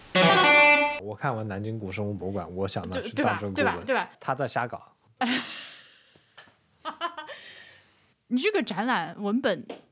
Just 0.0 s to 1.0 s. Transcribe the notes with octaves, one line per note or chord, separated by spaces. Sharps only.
F#3
E3
G4
F#4
D4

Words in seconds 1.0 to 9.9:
我看完南京古生物博物馆，我想当当顾问，对吧？对吧？他在瞎搞。你这个展览文本